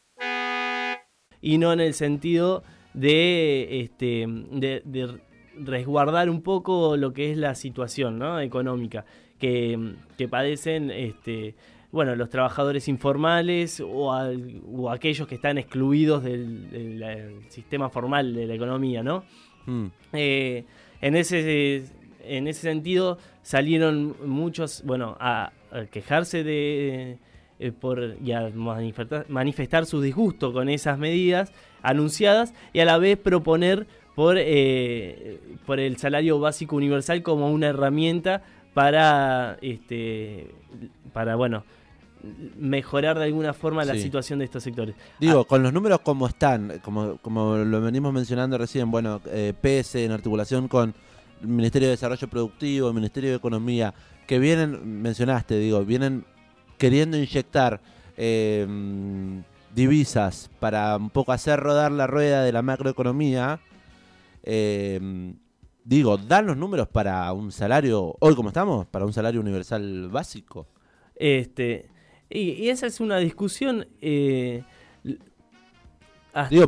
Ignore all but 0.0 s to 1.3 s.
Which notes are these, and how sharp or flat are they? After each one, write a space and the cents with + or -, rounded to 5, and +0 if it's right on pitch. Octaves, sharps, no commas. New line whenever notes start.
B3 +0 G#4 -20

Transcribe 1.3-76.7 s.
y no en el sentido de, este, de, resguardar un poco lo que es la situación ¿no? económica que, que padecen este, bueno, los trabajadores informales o, o, aquellos que están excluidos del, sistema formal de la economía, ¿no? Hmm. Eh, en, ese, en ese sentido salieron muchos, bueno, a, quejarse de, eh, por, y a manifestar, manifestar su disgusto con esas medidas anunciadas y a la vez proponer por, eh, por el salario básico universal como una herramienta para, este, para bueno, mejorar de alguna forma la situación de estos sectores. Digo, ah. con los números como están, como, como lo venimos mencionando recién, bueno, eh, PS en articulación con el Ministerio de Desarrollo Productivo, el Ministerio de Economía, que vienen, mencionaste, digo, vienen queriendo inyectar eh, divisas para un poco hacer rodar la rueda de la macroeconomía, eh, digo, dan los números para un salario, hoy como estamos, para un salario universal básico. Este, y, esa es una discusión... Eh, Digo,